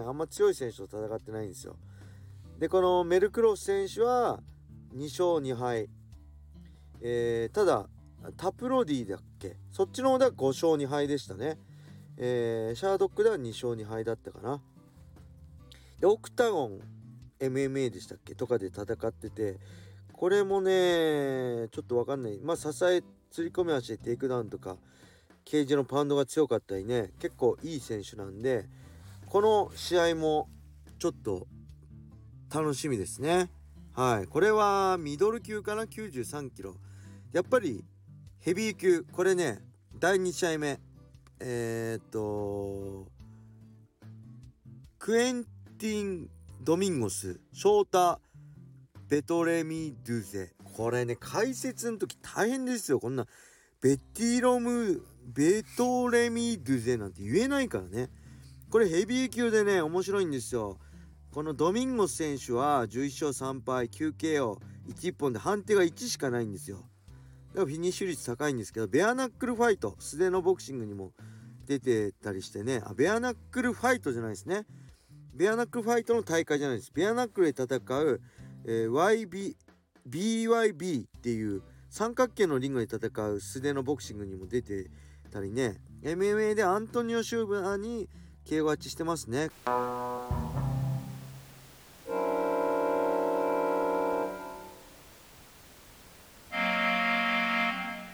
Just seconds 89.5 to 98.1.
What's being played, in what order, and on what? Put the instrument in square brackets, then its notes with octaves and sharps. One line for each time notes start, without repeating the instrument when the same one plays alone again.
[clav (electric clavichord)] B2
[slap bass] A#1 D#2 E3 A#3
C3 E3 G3
[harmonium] F#3 C#4 D4 E4 A#4 C5
[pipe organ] F#3 A#3 C4 D#5 F5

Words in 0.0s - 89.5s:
あんま強い選手と戦ってないんですよ。でこのメルクロス選手は 2勝2敗。えー、ただタプロディだっけ？そっちの方では5勝2敗でしたね。えー、シャードックでは2勝2敗だったかな。でオクタゴン MMA でしたっけ？とかで戦ってて。これもねちょっと分かんない。まあ支え釣り込み足でテイクダウンとかケージのパウンドが強かったりね結構いい選手なんでこの試合もちょっと楽しみですね。はい。これはミドル級かな？93キロ。やっぱりヘビー級。これね 第2試合目。えー、っとクエンティン・ドミンゴス。ショータ・ベトレミ・ドゥゼ。これね解説の時大変ですよ。こんなベッティロムベトレミドゥゼなんて言えないからね。これヘビー級でね、面白いんですよ。このドミンゴス選手は11勝3敗、9KO、1本で判定が1しかないんですよ。だからフィニッシュ率高いんですけど、ベアナックルファイト、素手のボクシングにも出てたりしてね、あ、ベアナックルファイトじゃないですね。ベアナックルファイトの大会じゃないです。ベアナックルで戦う、えー、YB、BYB っていう三角形のリングで戦う素手のボクシングにも出て たりね。MMA でアントニオ・シューバーに KO 勝ちしてますね。